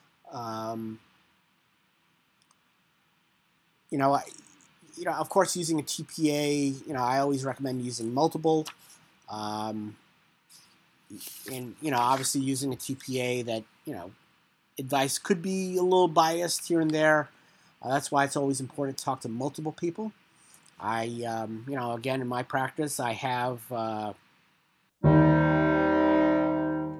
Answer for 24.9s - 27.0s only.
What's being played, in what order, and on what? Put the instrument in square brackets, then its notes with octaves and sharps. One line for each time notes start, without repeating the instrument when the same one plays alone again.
[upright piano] D#2 [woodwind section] C3 G3 D#4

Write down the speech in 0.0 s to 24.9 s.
Um, you know, I, you know, of course, using a TPA, you know, I always recommend using multiple. Um, and you know, obviously, using a TPA that you know advice could be a little biased here and there. Uh, that's why it's always important to talk to multiple people. I, um, you know, again, in my practice, I have uh,